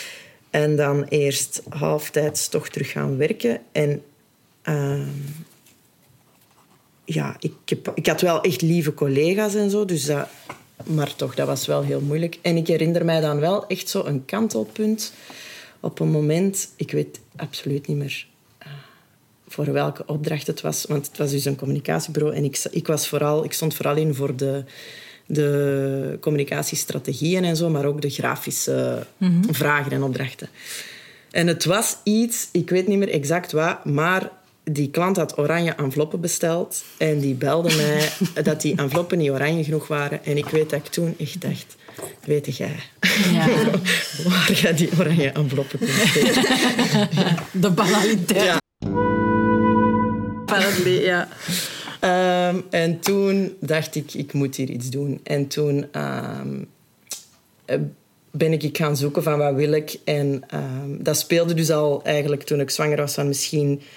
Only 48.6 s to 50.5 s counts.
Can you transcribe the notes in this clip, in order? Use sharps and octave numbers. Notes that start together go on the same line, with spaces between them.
A1 G2
A2 B4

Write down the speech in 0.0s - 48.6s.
En dan eerst halftijds toch terug gaan werken. En ehm, ja, ik, heb, ik had wel echt lieve collega's en zo. Dus dat, maar toch, dat was wel heel moeilijk. En ik herinner mij dan wel echt zo een kantelpunt. Op een moment, ik weet absoluut niet meer eh, voor welke opdracht het was. Want het was dus een communicatiebureau. En ik, ik, was vooral, ik stond vooral in voor de, de communicatiestrategieën en zo. Maar ook de grafische vragen en opdrachten. En het was iets, ik weet niet meer exact wat, maar die klant had oranje enveloppen besteld. En die belde mij dat die enveloppen niet oranje genoeg waren. En ik weet dat ik toen echt dacht, weet jij Ja. waar jij die oranje enveloppen kunt steken? De banaliteit Ja.